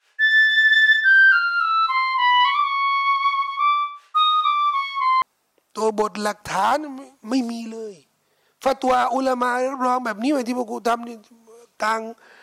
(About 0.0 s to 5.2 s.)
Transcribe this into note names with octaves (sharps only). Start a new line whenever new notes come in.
A6
G6
F6
E6
C6
B5
C#6
D6
C#6
C#6
D6
D#6
D6
C#6
C6